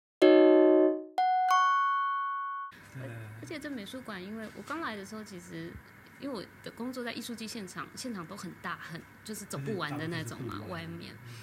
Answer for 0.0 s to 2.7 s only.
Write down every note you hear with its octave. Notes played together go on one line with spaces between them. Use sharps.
D#4 F#4 C#5 D#5
F#5
C#6 F#6